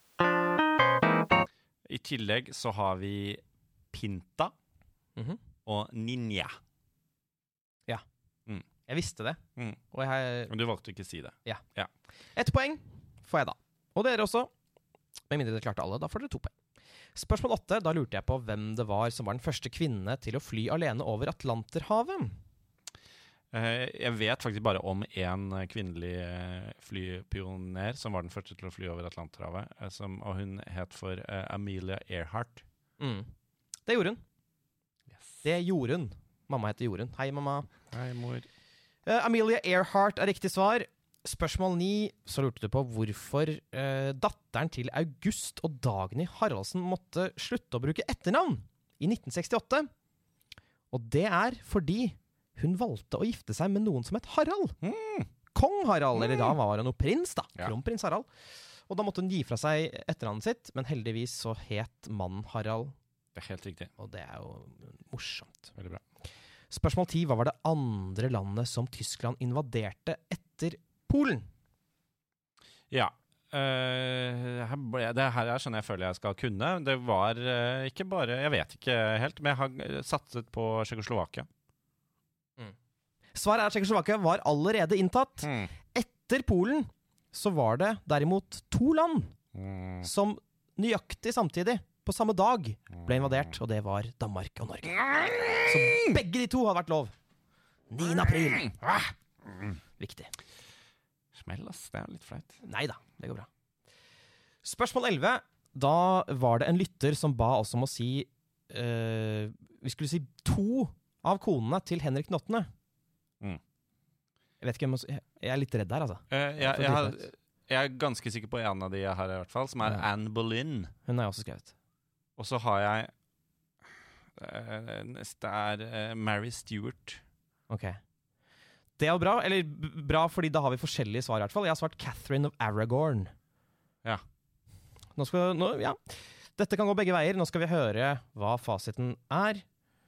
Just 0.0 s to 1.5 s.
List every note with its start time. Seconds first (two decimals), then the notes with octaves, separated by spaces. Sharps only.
0.20 F3 D4
0.59 D#4
0.79 B2 B3 C#4 C5 C6
1.03 E3 G#3 A#3 C4 D#4 E4
1.31 D#2 G#2 F3 C4 C#5 A#5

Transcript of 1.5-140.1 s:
I tillegg så har vi Pinta Mhm. og Ninja. Jeg visste det. Mm. Og jeg Men du valgte ikke å si det. Ett poeng får jeg da. Og dere også. Med mindre dere klarte alle, da får dere to poeng. Spørsmål åtte. Da lurte jeg på hvem det var som var den første kvinne til å fly alene over Atlanterhavet. Eh, jeg vet faktisk bare om én kvinnelig eh, flypioner som var den første til å fly over Atlanterhavet. eh, som- Og hun het for Amelia Earhart. Mm. Det gjorde hun. Det gjorde hun. Mamma heter Jorunn. Hei, mamma. Hei, mor. Uh, Amelia Earhart er riktig svar. Spørsmål ni, så lurte du på hvorfor eh, datteren til August og Dagny Haraldsen måtte slutte å bruke etternavn i 1968. Og det er fordi hun valgte å gifte seg med noen som het Harald. Kong Harald, eller da var han jo prins, da. Ja. Kronprins Harald. Og da måtte hun gi fra seg etternavnet sitt, men heldigvis så het mannen Harald, Det er helt riktig. og det er jo morsomt. Veldig bra. Spørsmål 10. Hva var det andre landet som Tyskland invaderte etter Polen? Ja. Uh, her ble, det her er sånn jeg føler jeg skal kunne. Det var uh, ikke bare Jeg vet ikke helt, men jeg har satset på Tsjekkoslovakia. Svaret er at Tsjekkoslovakia var allerede inntatt. Mm. Etter Polen så var det derimot to land Mm. som nøyaktig samtidig, på samme dag, ble invadert, og det var Danmark og Norge. Så begge de to hadde vært lov. 9. april. Ah! Viktig. Smell, ass. Det er litt flaut. Nei da, det går bra. Spørsmål 11. Da var det en lytter som ba oss om å si eh, Vi skulle si to av konene til Henrik den 8. Mm. Jeg vet ikke hvem jeg er litt redd der, altså. Uh, jeg, jeg, har, jeg er ganske sikker på en av de jeg har, i hvert fall, som er Ja. Anne Boleyn. Hun har jeg også skrevet. Og så har jeg uh, Neste er uh, Mary Stewart. Ok. Det er jo bra, eller bra fordi da har vi forskjellige svar, i hvert fall. Jeg har svart Catherine of Aragorn. Ja. Nå skal nå, Ja. Dette kan gå begge veier. Nå skal vi høre hva fasiten er.